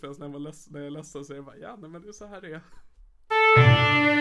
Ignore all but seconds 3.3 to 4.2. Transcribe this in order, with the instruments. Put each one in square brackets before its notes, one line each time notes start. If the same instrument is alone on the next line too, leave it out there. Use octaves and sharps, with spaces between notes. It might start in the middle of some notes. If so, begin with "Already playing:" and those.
Already playing: [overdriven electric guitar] A4
[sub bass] B2 [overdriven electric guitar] D4
[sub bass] A2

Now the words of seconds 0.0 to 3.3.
Medan när, jag leds- när jag är ledsen så är jag bara ja nej men det är så här det är.